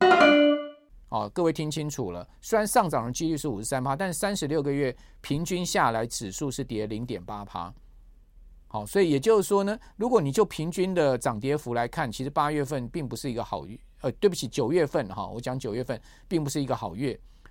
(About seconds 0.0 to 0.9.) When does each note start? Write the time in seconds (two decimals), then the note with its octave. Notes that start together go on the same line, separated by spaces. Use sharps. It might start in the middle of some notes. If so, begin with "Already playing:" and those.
0.01 F#4
0.11 F4
0.20 D4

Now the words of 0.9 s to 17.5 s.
哦，各位听清楚了，虽然上涨的几率是五十三趴，但是三十六个月平均下来指数是跌零点八趴。好，所以也就是说呢，如果你就平均的涨跌幅来看，其实八月份并不是一个好月，呃，对不起，九月份哈，我讲九月份并不是一个好月。